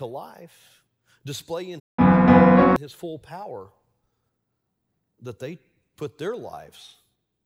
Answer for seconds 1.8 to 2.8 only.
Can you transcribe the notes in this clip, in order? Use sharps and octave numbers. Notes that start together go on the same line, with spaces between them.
F#1 F#2 E3 B3
F#1 F#2 E3 B3
F#3 C#4 F#4 C#5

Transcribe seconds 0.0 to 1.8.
to life, displaying